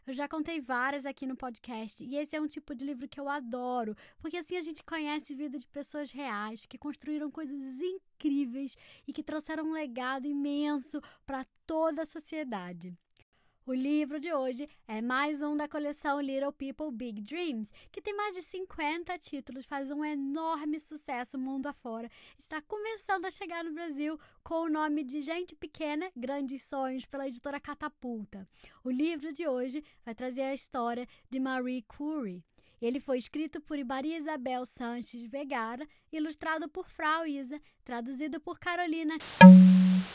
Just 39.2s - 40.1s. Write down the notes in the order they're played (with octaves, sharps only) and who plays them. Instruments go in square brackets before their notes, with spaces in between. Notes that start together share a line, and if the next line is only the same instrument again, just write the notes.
[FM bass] F#3